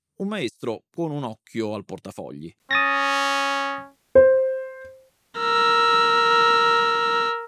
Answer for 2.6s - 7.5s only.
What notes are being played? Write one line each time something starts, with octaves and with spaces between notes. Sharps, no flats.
C#4 D#6 A6 A#6
C5
A#4 E6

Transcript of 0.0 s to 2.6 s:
Un maestro con un occhio al portafogli.